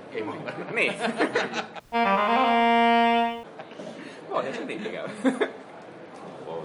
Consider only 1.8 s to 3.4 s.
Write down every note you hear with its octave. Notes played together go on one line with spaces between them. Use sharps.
A#3
G3
G#3
A#3
C4
A#3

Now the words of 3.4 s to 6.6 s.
Voihan se niinkin käydä.